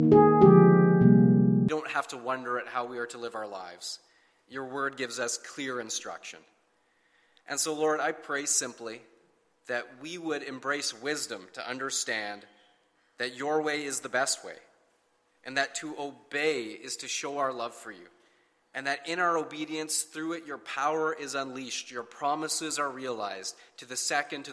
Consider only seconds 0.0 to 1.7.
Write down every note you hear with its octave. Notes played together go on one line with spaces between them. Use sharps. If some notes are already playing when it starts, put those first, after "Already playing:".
Already playing: D#3 A#3
G#4
D3 F3 G#3 G4
C3 G3 A#3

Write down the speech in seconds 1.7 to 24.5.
don't have to wonder at how we are to live our lives. Your word gives us clear instruction. And so, Lord, I pray simply that we would embrace wisdom to understand that your way is the best way and that to obey is to show our love for you. And that in our obedience, through it, your power is unleashed, your promises are realized to the second, to